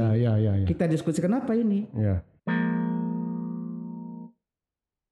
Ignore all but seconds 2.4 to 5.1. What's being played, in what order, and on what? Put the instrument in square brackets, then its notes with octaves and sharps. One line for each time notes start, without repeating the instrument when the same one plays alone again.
[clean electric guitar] F3 G#3 A#3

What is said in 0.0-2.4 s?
Ya, ya, ya, ya. Kita diskusikan apa ini? Ya,